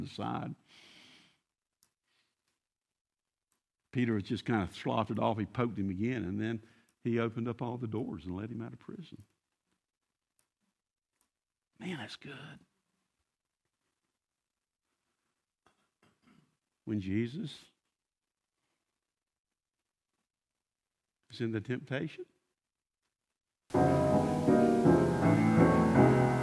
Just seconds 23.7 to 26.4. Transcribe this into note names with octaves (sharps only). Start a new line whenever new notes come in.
F#1 F2 D3 G3 C4
G2 D#3 G#3 B3
B2 G3 A#3 D#4
E2 C3 F3 G#3 C4
A#1 A2 E3
E2 B2 F#3 A3 C4
C2 B2 G#3